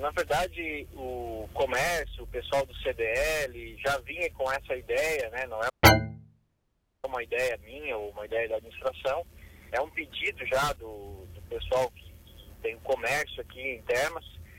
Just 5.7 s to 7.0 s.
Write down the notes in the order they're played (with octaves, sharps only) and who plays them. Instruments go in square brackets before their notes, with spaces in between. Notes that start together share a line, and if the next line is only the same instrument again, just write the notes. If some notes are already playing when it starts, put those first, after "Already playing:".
[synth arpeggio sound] D#2 A2 E4 G5 F#6 C7